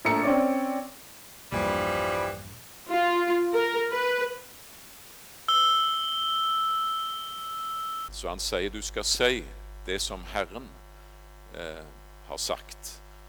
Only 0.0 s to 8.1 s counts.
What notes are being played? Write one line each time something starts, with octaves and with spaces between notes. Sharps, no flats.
A#1 A3 A#5 E6 C#7
C4 C#4 D5
A#1 E2 G2 E3 F3 G3
F4
A#4
B4
E6 G7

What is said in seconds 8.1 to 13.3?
Så han sier du skal si det som Herren uh, har sagt.